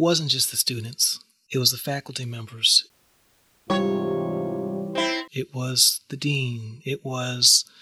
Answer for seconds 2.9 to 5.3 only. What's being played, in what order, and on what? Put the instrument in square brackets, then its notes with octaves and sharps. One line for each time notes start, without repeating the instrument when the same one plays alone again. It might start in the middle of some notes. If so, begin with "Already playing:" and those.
[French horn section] G#2 C3 F4 [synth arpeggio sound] E3 G3 G4 [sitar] C#5
[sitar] C4 E4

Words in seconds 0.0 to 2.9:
wasn't just the students, it was the faculty members,